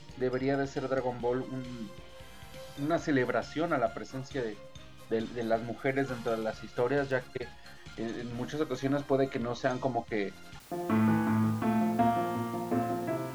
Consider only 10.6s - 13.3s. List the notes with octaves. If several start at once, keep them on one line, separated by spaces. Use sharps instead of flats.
F3
A2 A3
E3
A2
E3
A#2 A3
F3
A#2 A#3
F3
A#2
F3
A#2 C4
F3
C3 E4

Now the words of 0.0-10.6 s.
debería de ser Dragon Ball un- una celebración a la presencia de, de- las mujeres dentro de las historias, ya que en, en muchas ocasiones puede que no sean como que